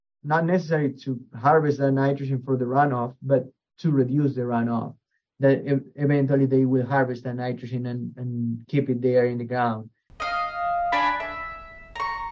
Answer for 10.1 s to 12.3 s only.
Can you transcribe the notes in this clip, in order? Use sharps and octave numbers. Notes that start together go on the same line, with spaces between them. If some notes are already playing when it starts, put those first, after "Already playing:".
D#5 F5
D4 D5 G#5 B5
E5
A#5 C#6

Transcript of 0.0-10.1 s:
not necessarily to harvest the nitrogen for the runoff, but to reduce the runoff. That eventually they will harvest the nitrogen and, and keep it there in the ground.